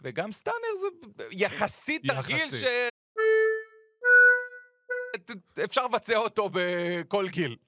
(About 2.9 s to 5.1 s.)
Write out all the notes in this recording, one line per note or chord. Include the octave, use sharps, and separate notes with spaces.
A4
B4
B4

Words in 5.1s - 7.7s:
שאפשר לבצע אותו בכל גיל.